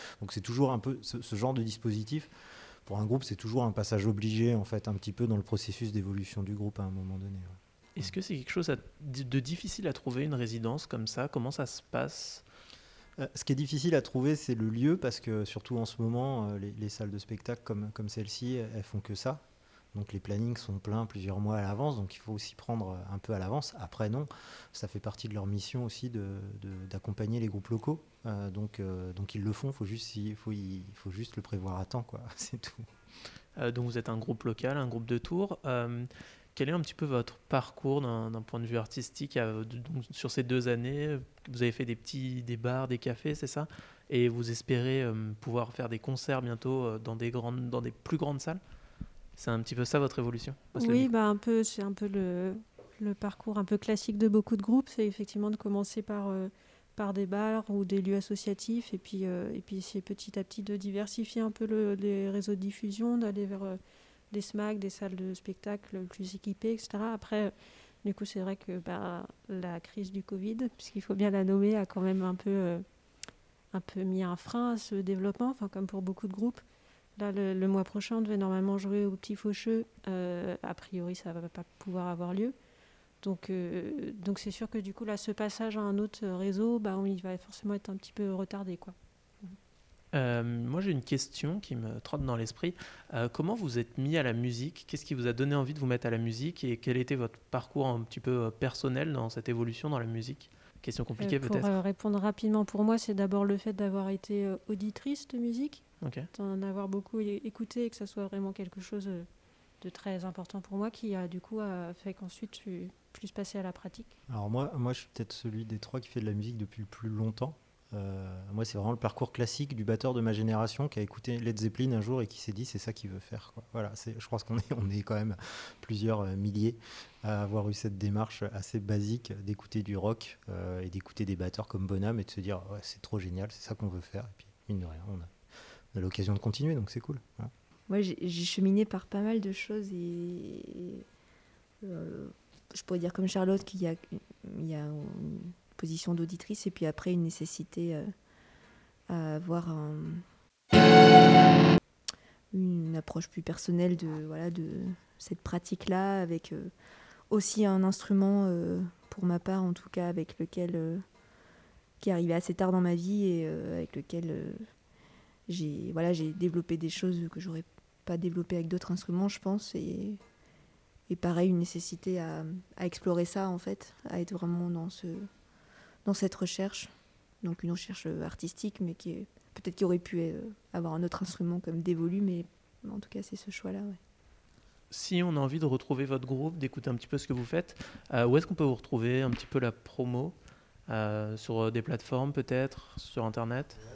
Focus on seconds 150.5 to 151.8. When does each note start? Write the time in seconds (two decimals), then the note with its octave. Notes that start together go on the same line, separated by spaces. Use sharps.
150.74 D#3 F3 A3 C#4 F#5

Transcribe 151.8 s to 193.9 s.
une approche plus personnelle de, voilà, de cette pratique-là avec euh, aussi un instrument, pour ma part en tout cas, avec lequel qui est arrivé assez tard dans ma vie et avec lequel j'ai voilà, développé des choses que j'aurais pas développées avec d'autres instruments, je pense. Et, pareil, une nécessité à, explorer ça, en fait, à être vraiment dans, ce, dans cette recherche. Donc une recherche artistique, mais qui peut-être qui aurait pu euh, avoir un autre instrument comme dévolu, mais en tout cas, c'est ce choix-là. Si on a envie de retrouver votre groupe, d'écouter un petit peu ce que vous faites, euh, où est-ce qu'on peut vous retrouver Un petit peu la promo? Euh, sur des plateformes peut-être, sur Internet